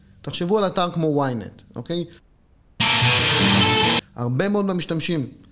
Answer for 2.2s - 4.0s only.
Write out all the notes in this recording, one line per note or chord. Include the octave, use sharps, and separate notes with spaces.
A#3 A4
B2
D3 D#3
G2 A#2
A4 A5
E3 A#3